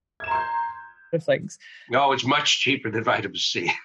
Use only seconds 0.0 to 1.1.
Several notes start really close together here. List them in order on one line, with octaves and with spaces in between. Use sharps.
G#6 E7 A#5 C6 G6